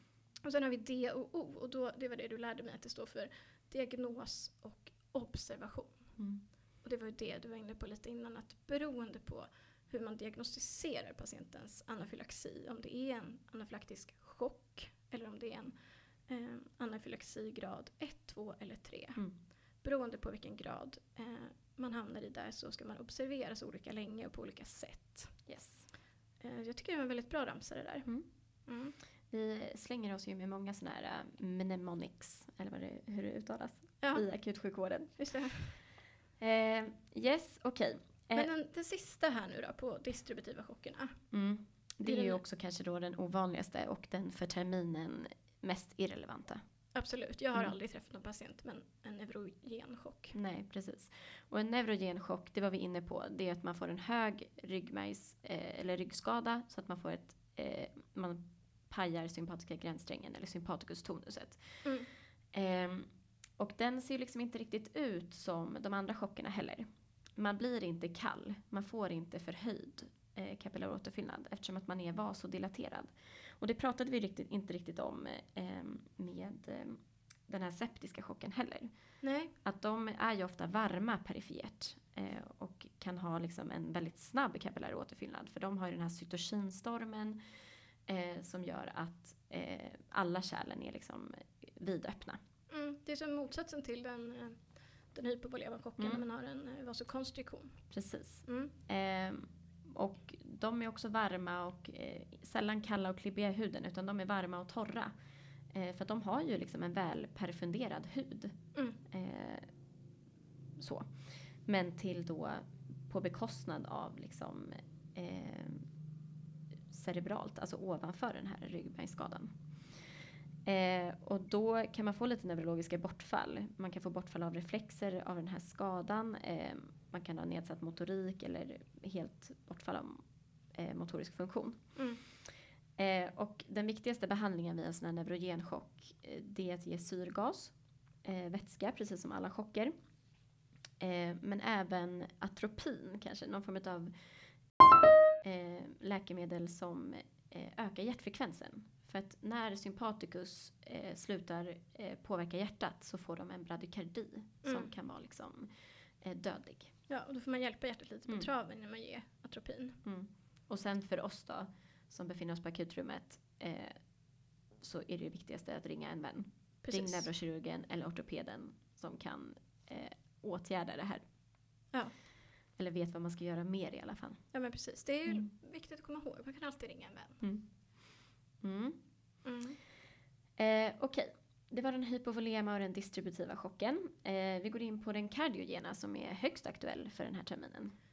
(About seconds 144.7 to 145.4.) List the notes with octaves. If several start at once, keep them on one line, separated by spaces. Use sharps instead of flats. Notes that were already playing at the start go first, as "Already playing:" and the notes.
C6
E6
D#5